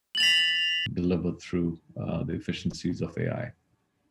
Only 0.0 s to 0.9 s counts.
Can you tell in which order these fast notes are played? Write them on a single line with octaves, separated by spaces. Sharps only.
F#7 A6 F7 B6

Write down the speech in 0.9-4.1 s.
delivered through uh, the efficiencies of AI.